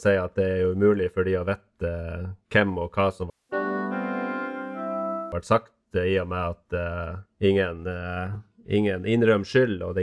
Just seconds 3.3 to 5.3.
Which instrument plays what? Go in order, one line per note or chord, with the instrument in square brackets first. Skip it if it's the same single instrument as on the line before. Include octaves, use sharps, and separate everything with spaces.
[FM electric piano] G3 D4 [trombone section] A3 B3 [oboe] F#4
[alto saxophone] C4 [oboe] F4
[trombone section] E4 [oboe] E5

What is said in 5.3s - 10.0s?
ble sagt, eh, i og med at uh, ingen, uh, ingen innrømmer skyld, og det